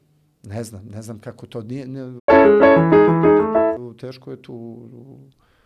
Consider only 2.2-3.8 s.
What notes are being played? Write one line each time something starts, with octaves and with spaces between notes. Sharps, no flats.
C#4 E4 A4 C#5
G#3
C#4 E4 A4 C#5
E3
G#3 D#4 G#4
E3
G#3 D#4 G#4
A3
E4 A4 E5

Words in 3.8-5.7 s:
teško je tu